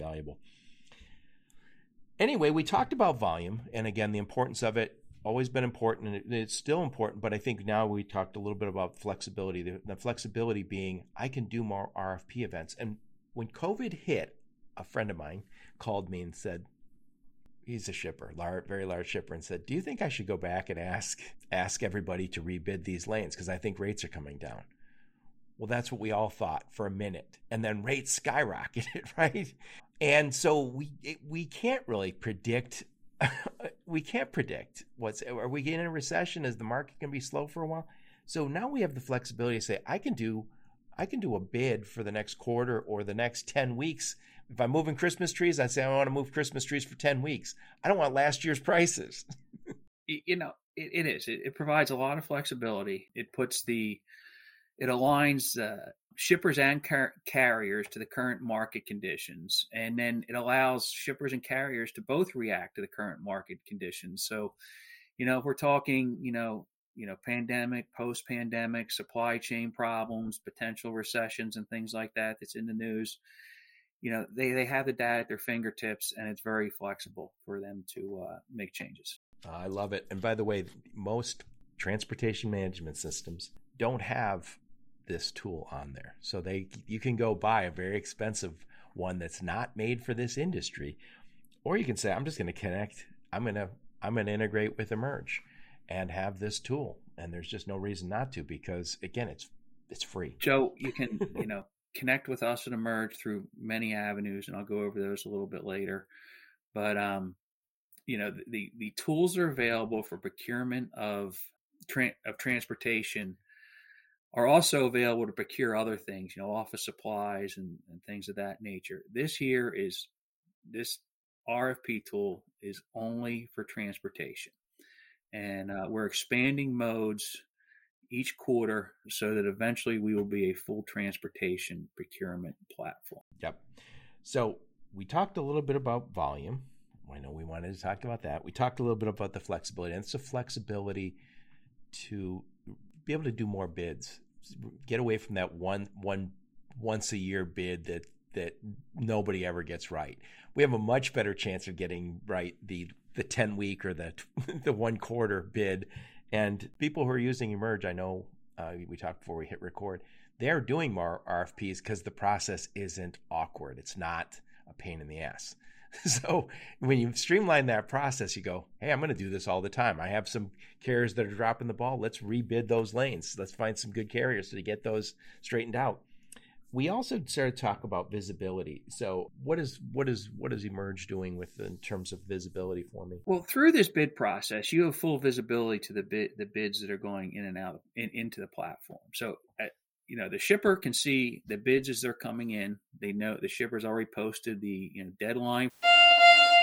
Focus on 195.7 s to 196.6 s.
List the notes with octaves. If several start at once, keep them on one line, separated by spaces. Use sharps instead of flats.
F5
F5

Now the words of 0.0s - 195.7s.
valuable. Anyway, we talked about volume, and again, the importance of it. Always been important, and it's still important. But I think now we talked a little bit about flexibility. The, the flexibility being, I can do more RFP events. And when COVID hit, a friend of mine called me and said, he's a shipper, large, very large shipper, and said, "Do you think I should go back and ask ask everybody to rebid these lanes because I think rates are coming down?" Well, that's what we all thought for a minute, and then rates skyrocketed, right? And so we it, we can't really predict. we can't predict what's. Are we getting a recession? Is the market going to be slow for a while? So now we have the flexibility to say, I can do I can do a bid for the next quarter or the next 10 weeks. If I'm moving Christmas trees, I say I want to move Christmas trees for 10 weeks. I don't want last year's prices. you know, it, it is. It, it, provides a lot of flexibility. It puts the it aligns uh, shippers and car- carriers to the current market conditions, and then it allows shippers and carriers to both react to the current market conditions. So, you know, if we're talking, you know, you know, pandemic, post pandemic, supply chain problems, potential recessions, and things like that that's in the news. You know, they, they have the data at their fingertips and it's very flexible for them to uh, make changes. I love it. And by the way, most transportation management systems don't have this tool on there. So they you can go buy a very expensive one that's not made for this industry or you can say I'm just going to connect I'm going to I'm going to integrate with Emerge and have this tool. And there's just no reason not to because again, it's it's free. Joe, you can you know connect with us and Emerge through many avenues, and I'll go over those a little bit later. But um, you know the the, the tools are available for procurement of tra- of transportation are also available to procure other things, you know, office supplies and, and things of that nature. This here is this RFP tool is only for transportation and uh, we're expanding modes each quarter so that eventually we will be a full transportation procurement platform. Yep. So we talked a little bit about volume. I know we wanted to talk about that. We talked a little bit about the flexibility, and it's the flexibility to be able to do more bids, get away from that one one once a year bid that that nobody ever gets right. We have a much better chance of getting right the the 10 week or the the one quarter bid. And people who are using Emerge, I know uh, we talked before we hit record, they're doing more RFPs because the process isn't awkward. It's not a pain in the ass. So when you streamline that process, you go, Hey, I'm going to do this all the time. I have some carriers that are dropping the ball. Let's rebid those lanes. Let's find some good carriers to get those straightened out we also started to talk about visibility. So what is what is what is Emerge doing with in terms of visibility for me? Well, through this bid process, you have full visibility to the bid the bids that are going in and out in, into the platform. So you know the shipper can see the bids as they're coming in. They know the shipper's already posted the you know deadline